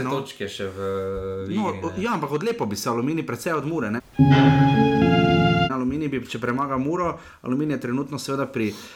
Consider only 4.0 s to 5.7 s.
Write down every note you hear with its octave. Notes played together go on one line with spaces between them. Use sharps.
C#3 G#5
C#3
A3
F3 F5
F3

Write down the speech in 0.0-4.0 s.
No? točke še v igri. No, ne. ja, ampak odlepo bi se aluminij precej od mure. Ne?